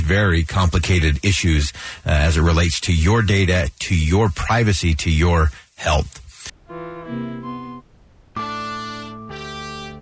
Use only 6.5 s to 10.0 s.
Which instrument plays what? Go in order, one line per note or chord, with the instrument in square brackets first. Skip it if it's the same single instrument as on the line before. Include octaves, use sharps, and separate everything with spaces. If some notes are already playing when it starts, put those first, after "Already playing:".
[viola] E3 F4
[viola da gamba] C3 A#3 [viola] E4
[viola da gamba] B3 [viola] C6
[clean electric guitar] A2 A3 [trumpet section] D4 [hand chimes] D6
[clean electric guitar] D2 A3 [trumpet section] G4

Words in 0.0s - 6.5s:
very complicated issues uh, as it relates to your data, to your privacy, to your health.